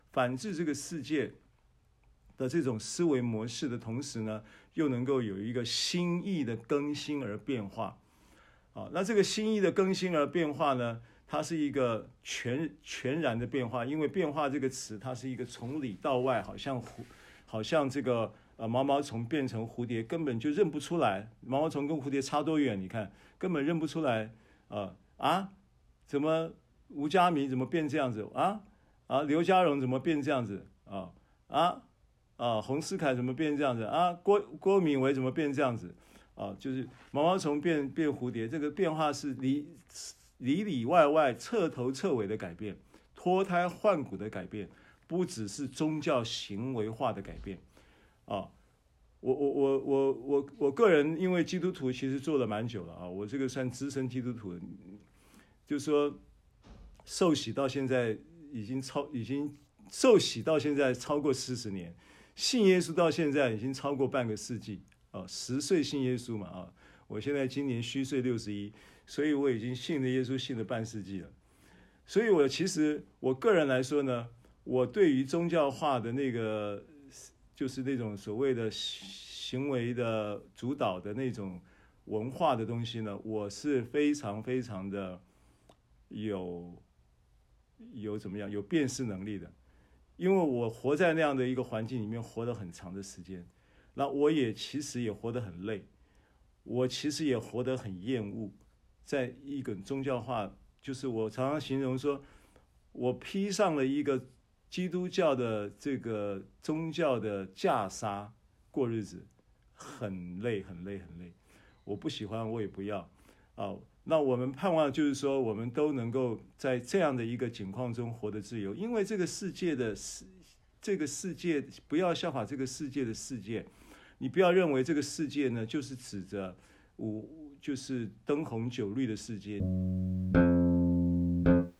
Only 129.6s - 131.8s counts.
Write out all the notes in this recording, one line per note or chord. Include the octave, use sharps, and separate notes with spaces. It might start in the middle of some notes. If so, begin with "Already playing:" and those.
Already playing: F#2
F2
F2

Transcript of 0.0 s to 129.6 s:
反制这个世界的这种思维模式的同时呢，又能够有一个心意的更新而变化。啊，那这个心意的更新而变化呢，它是一个全全然的变化，因为变化这个词，它是一个从里到外，好像蝴好像这个。呃，毛毛虫变成蝴蝶，根本就认不出来。毛毛虫跟蝴蝶差多远？你看，根本认不出来。啊啊，怎么吴家明怎么变这样子？啊啊，刘家荣怎么变这样子？啊啊啊，洪思凯怎么变这样子？啊，郭郭敏维怎么变这样子？啊，就是毛毛虫变变蝴蝶，这个变化是里里里外外、彻头彻尾的改变，脱胎换骨的改变，不只是宗教行为化的改变。啊，我我我我我我个人因为基督徒其实做了蛮久了啊，我这个算资深基督徒，就说受洗到现在已经超已经受洗到现在超过四十年，信耶稣到现在已经超过半个世纪啊，十岁信耶稣嘛啊，我现在今年虚岁六十一，所以我已经信了耶稣信了半世纪了，所以我其实我个人来说呢，我对于宗教化的那个。就是那种所谓的行为的主导的那种文化的东西呢，我是非常非常的有有怎么样有辨识能力的，因为我活在那样的一个环境里面，活得很长的时间，那我也其实也活得很累，我其实也活得很厌恶，在一个宗教化，就是我常常形容说，我披上了一个。基督教的这个宗教的袈裟过日子，很累，很累，很累。我不喜欢，我也不要。啊、那我们盼望就是说，我们都能够在这样的一个境况中活得自由。因为这个世界的世，这个世界不要效法这个世界的世界。你不要认为这个世界呢，就是指着五，就是灯红酒绿的世界。